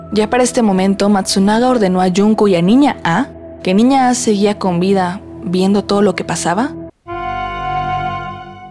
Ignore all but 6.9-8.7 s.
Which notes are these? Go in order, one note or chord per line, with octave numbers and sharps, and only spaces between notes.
G1 F4 F#5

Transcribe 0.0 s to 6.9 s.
Ya para este momento, Matsunaga ordenó a Junko y a Niña A, que Niña A seguía con vida viendo todo lo que pasaba,